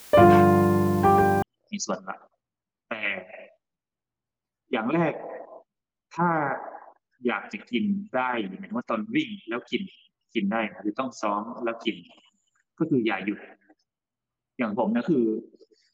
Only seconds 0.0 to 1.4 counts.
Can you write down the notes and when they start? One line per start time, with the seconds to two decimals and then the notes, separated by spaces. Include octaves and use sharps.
0.13 D5
0.17 G2 D3 F3 F4 F5
1.03 G4 G5
1.18 G4 G5